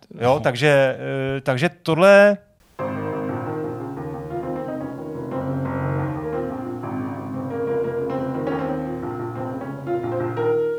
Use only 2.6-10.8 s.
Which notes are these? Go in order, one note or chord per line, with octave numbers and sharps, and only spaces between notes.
G#1 C5
D#3
G#1
A#1
D#3
A#1
C#3
D#2
D#2
F1 F4
C4
D#3
C4
F1 D#4
F1 C#4
D#3
F1
F#1 C4
C#3
F#1
D#3
D#2
D#2
A#3
A#2 C4
A#1
A#1
G#1
C#3
G#1
F1 C4
C#3 A#3
F1 A#3
F1 A#3
C#3
C4
F1
D#3 C4
D#2 C#4
C4
D#2
A#2
A#1
A#1
F1 C4
C#3
C#4
F1
A#2 F4
A#1
C5
A#1
D#3 A#4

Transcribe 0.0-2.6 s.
Teda. Jo, takže, takže tohle